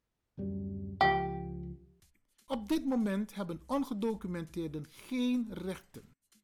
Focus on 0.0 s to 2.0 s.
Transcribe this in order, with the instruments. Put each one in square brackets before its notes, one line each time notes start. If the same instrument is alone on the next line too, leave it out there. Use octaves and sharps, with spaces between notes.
[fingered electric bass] D1 F#2 G3
[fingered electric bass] C#2 F3 [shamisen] G4